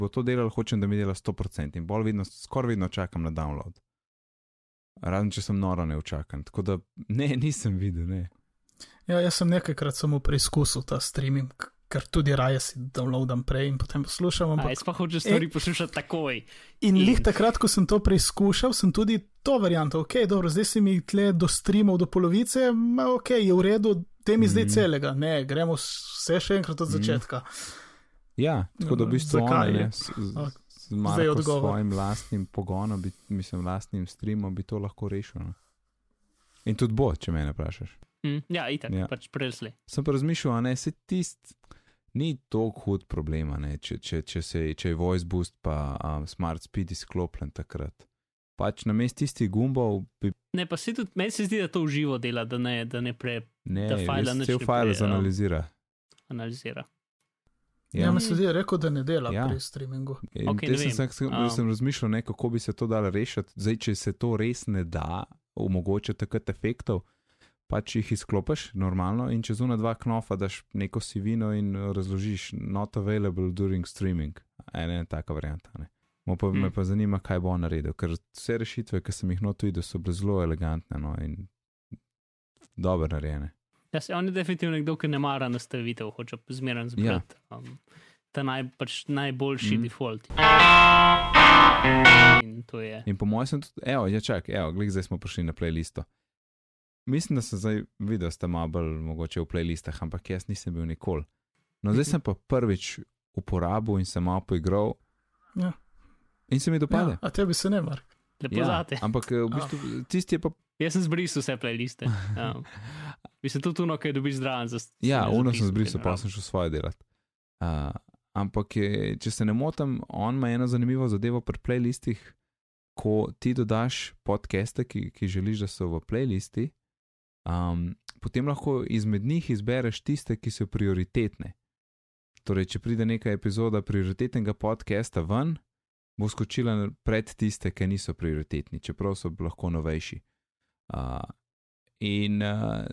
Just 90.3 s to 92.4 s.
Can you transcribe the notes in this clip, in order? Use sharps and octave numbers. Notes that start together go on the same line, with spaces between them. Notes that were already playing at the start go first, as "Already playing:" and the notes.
D#3 A3
F3 E4
E3 B3 C4 D4 D#4
C3
B2 E3 A#3 F#4 F#5